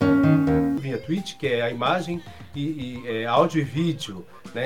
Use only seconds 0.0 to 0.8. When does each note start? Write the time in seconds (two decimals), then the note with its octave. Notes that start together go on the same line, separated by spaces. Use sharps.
0.01 D#2 C#4
0.23 D#3
0.47 D#2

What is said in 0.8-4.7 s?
via Twitch, que é a imagem e, e é, áudio e vídeo, né?